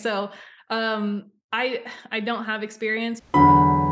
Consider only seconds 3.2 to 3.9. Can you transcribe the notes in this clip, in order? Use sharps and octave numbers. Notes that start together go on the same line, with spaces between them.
E2 D3 F#3 B5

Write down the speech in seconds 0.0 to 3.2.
so um I I don't have experience